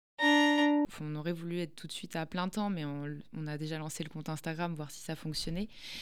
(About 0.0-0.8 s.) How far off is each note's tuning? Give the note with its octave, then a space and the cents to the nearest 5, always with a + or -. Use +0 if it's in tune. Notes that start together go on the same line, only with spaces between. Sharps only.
D4 +0 A#5 +0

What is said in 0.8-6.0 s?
on aurait voulu être tout de suite à plein temps, mais on, a déjà lancé le compte Instagram, voir si ça fonctionnait.